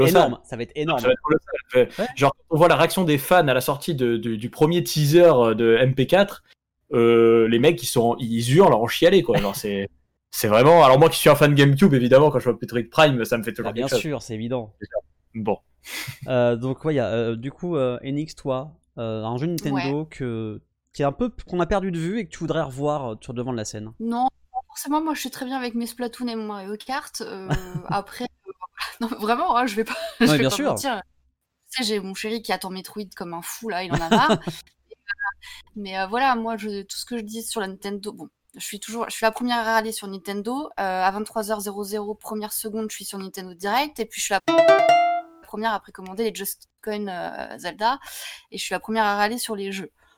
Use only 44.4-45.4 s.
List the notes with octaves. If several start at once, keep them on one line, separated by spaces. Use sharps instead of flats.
E4
E5
G4
F5
F5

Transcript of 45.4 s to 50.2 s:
première à précommander les Just Coin euh, Zelda, et je suis la première à râler sur les jeux.